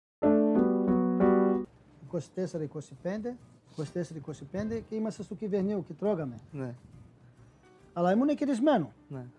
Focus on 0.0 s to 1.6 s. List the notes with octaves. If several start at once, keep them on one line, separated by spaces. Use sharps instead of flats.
A3 D4 A4
G3 B3 F#4
F#3 B3 F#4
G3 B3 F#4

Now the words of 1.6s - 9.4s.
24-25, 24-25 και είμαστε στο κυβερνείο και τρώγαμε. Ναι. Αλλά ήμουν κυρισμένο. Ναι.